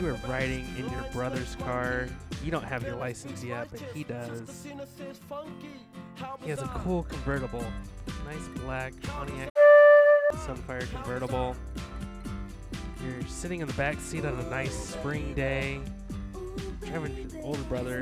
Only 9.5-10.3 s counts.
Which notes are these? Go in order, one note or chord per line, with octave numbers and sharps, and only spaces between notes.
D5